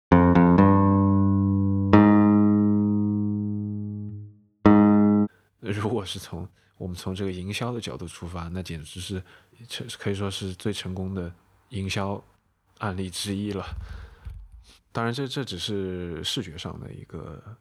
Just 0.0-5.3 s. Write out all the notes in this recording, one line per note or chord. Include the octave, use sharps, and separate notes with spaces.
F2
F2
G2
G#2
G#2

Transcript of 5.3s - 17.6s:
如果是从我们从这个营销的角度出发，那简直是可以说是最成功的营销案例之一了。当然，这这只是视觉上的一个